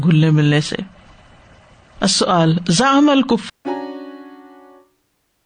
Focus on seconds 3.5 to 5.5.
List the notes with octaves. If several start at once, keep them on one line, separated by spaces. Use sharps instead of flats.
C#4 D4 F#4 G#5 A#5